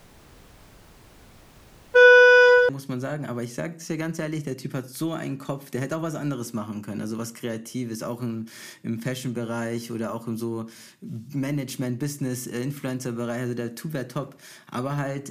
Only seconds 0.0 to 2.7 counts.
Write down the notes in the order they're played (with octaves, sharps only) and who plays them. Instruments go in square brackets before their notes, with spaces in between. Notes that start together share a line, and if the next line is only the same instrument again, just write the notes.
[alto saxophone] B4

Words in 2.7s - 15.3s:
muss man sagen. Aber ich sage es dir ganz ehrlich, der Typ hat so einen Kopf, der hätte auch was anderes machen können, also was Kreatives, auch im, im Fashion-Bereich oder auch im so Management, Business, äh, Influencer-Bereich. Also der Typ wäre top. Aber halt,